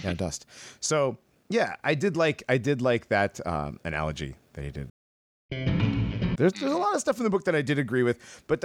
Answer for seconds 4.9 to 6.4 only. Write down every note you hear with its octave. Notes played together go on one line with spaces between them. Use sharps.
C3
F1 G2 E3 F3
G#2 C#4
A#1
G2
E1 F3 F#3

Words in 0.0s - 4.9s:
Yeah, dust. So yeah, I did like I did like that um, analogy that he did.